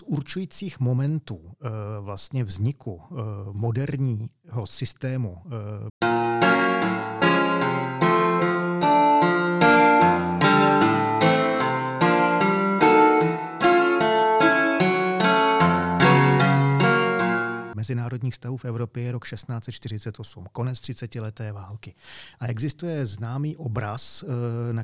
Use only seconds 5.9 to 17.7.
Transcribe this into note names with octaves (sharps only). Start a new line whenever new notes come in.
A#2
F#3 A#3 C#4
A2
F3 G#3 C#4
C3
F3 A3 C4
F3
A3 D4
F3
A#3 D4
F2
D3 G3
A2
E3 A3 C4
C3
F3 A#3 D4
G3
A#3 D#4 F#4 A4
E3
A3 C#4 F4
A3
C#4 E4
F#3
A3 C#4
F2
C#3 F#3 B3
C#3
F#3 A#3
A#2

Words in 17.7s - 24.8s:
mezinárodních stavů v Evropě je rok 1648, konec 30. leté války. A existuje známý obraz, e, na